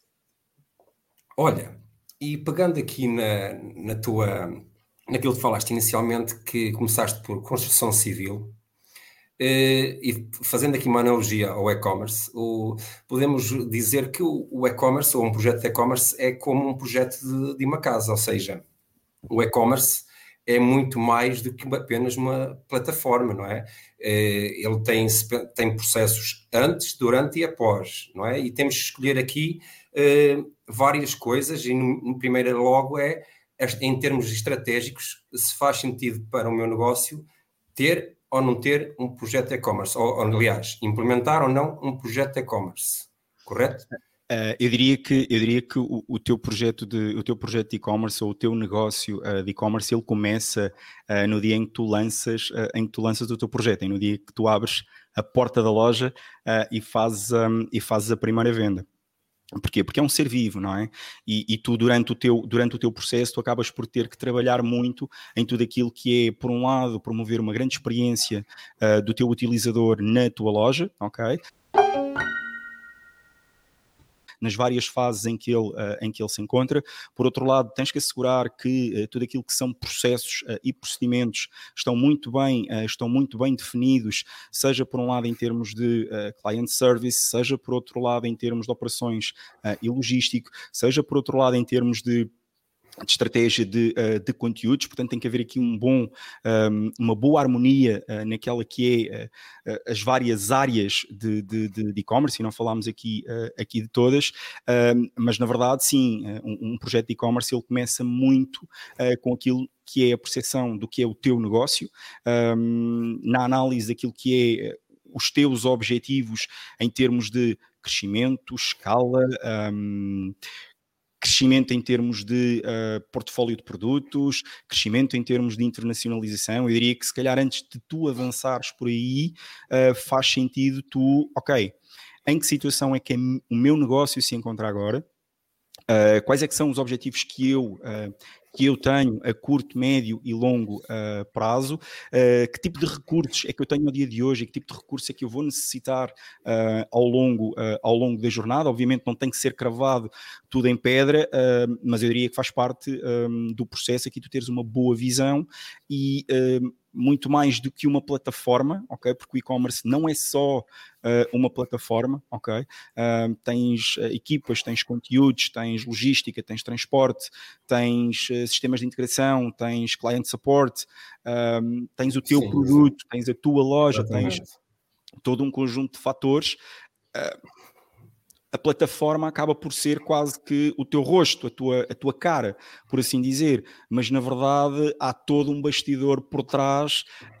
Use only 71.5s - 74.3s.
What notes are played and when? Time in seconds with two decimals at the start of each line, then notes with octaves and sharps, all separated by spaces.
71.74 G4 G#4 G5
71.94 C#4
72.16 F6 F#6 A#6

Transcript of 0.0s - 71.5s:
Olha, e pegando aqui na, na tua, naquilo que falaste inicialmente, que começaste por construção civil, eh, e fazendo aqui uma analogia ao e-commerce, podemos dizer que o e-commerce ou um projeto de e-commerce é como um projeto de, de uma casa, ou seja, o e-commerce é muito mais do que apenas uma plataforma, não é? Eh, ele tem, tem processos antes, durante e após, não é? E temos que escolher aqui eh, várias coisas, e no, no primeiro logo é, em termos estratégicos, se faz sentido para o meu negócio ter ou não ter um projeto e-commerce, ou, ou, aliás, implementar ou não um projeto e-commerce, correto? Uh, eu diria que, eu diria que o, o teu projeto de o teu projeto de e-commerce ou o teu negócio uh, de e-commerce ele começa uh, no dia em que tu lanças em que tu lanças o teu projeto, no dia que tu abres a porta da loja e fazes um, e fazes a primeira venda. Porquê? Porque é um ser vivo, não é? E, e, tu, durante o, teu, durante o teu processo, tu acabas por ter que trabalhar muito em tudo aquilo que é, por um lado, promover uma grande experiência uh, do teu utilizador na tua loja, ok?